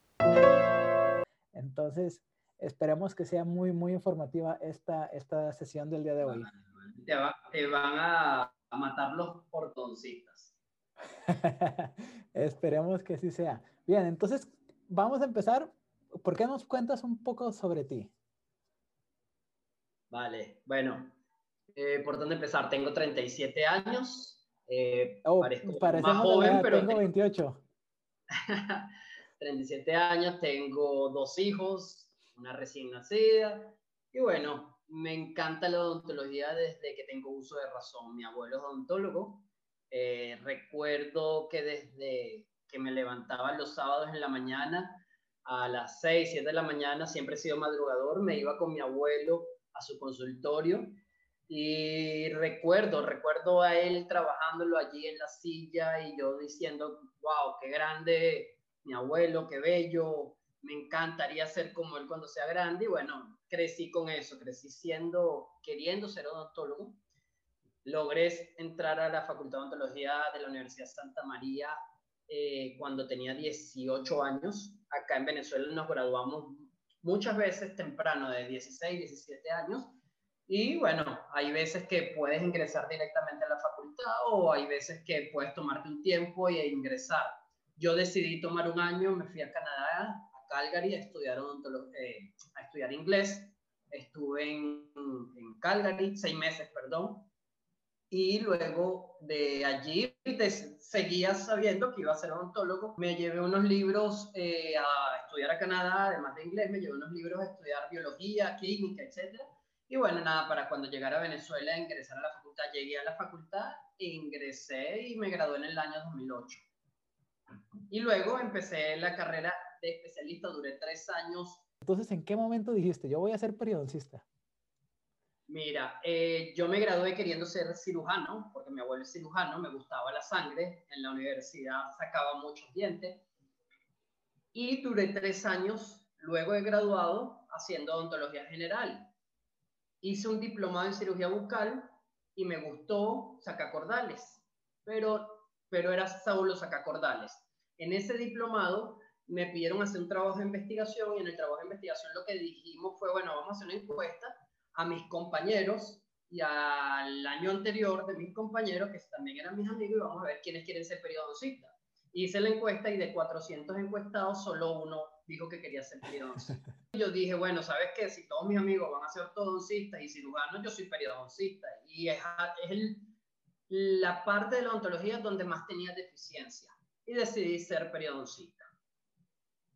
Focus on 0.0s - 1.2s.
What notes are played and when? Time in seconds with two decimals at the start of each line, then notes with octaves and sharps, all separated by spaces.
0.20 A#2 F3 E5
0.36 C5
0.43 C#5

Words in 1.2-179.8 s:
Entonces, esperemos que sea muy, muy informativa esta, esta sesión del día de hoy. Te, van a, matar los ortodoncistas. Esperemos que así sea. Bien, entonces vamos a empezar. ¿Por qué nos cuentas un poco sobre ti? Vale, bueno, eh, ¿por dónde empezar? Tengo 37 años. Eh, oh, más joven, pero tengo 28. 37 años, tengo dos hijos, una recién nacida. Y bueno, me encanta la odontología desde que tengo uso de razón. Mi abuelo es odontólogo eh, recuerdo que desde que me levantaba los sábados en la mañana, a las 6, 7 de la mañana, siempre he sido madrugador, me iba con mi abuelo a su consultorio y recuerdo, recuerdo a él trabajándolo allí en la silla y yo diciendo, wow, qué grande mi abuelo, qué bello, me encantaría ser como él cuando sea grande y bueno, crecí con eso, crecí siendo, queriendo ser odontólogo logré entrar a la Facultad de Odontología de la Universidad Santa María eh, cuando tenía 18 años. Acá en Venezuela nos graduamos muchas veces temprano, de 16, 17 años. Y bueno, hay veces que puedes ingresar directamente a la facultad o hay veces que puedes tomarte un tiempo y ingresar. Yo decidí tomar un año, me fui a Canadá, a Calgary, a estudiar, eh, a estudiar inglés. Estuve en, en Calgary seis meses, perdón, y luego de allí seguía sabiendo que iba a ser odontólogo. Me llevé unos libros eh, a estudiar a Canadá, además de inglés, me llevé unos libros a estudiar biología, química, etc. Y bueno, nada, para cuando llegara a Venezuela, ingresar a la facultad, llegué a la facultad, ingresé y me gradué en el año 2008. Y luego empecé la carrera de especialista, duré tres años. Entonces, ¿en qué momento dijiste, yo voy a ser periodoncista? Mira, eh, yo me gradué queriendo ser cirujano, porque mi abuelo es cirujano, me gustaba la sangre, en la universidad sacaba muchos dientes, y duré tres años, luego de graduado, haciendo odontología general. Hice un diplomado en cirugía bucal y me gustó sacacordales, pero, pero era solo sacacordales. En ese diplomado me pidieron hacer un trabajo de investigación y en el trabajo de investigación lo que dijimos fue, bueno, vamos a hacer una encuesta a mis compañeros y al año anterior de mis compañeros, que también eran mis amigos, y vamos a ver quiénes quieren ser periodoncistas. Hice la encuesta y de 400 encuestados, solo uno dijo que quería ser periodoncista. yo dije, bueno, ¿sabes qué? Si todos mis amigos van a ser ortodoncistas y cirujanos, yo soy periodoncista. Y es, es la parte de la odontología donde más tenía deficiencia. Y decidí ser periodoncista.